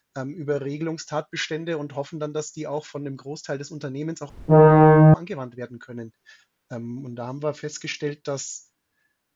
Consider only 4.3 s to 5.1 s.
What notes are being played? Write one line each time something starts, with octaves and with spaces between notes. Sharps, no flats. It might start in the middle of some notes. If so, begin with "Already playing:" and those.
D#3